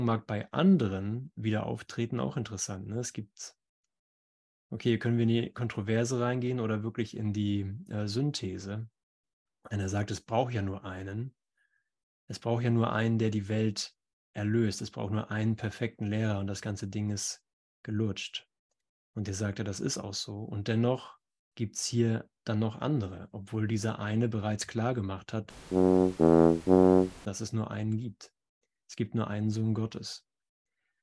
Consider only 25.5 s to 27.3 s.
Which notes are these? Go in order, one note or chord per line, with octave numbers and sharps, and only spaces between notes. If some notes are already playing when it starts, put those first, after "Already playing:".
F#2
E2
F#2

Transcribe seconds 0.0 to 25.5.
mag bei anderen wieder auftreten, auch interessant. Ne? Es gibt, okay, können wir in die Kontroverse reingehen oder wirklich in die äh, Synthese? Einer sagt, es braucht ja nur einen. Es braucht ja nur einen, der die Welt erlöst. Es braucht nur einen perfekten Lehrer und das ganze Ding ist gelutscht. Und der sagte, das ist auch so. Und dennoch gibt es hier dann noch andere, obwohl dieser eine bereits klar gemacht hat,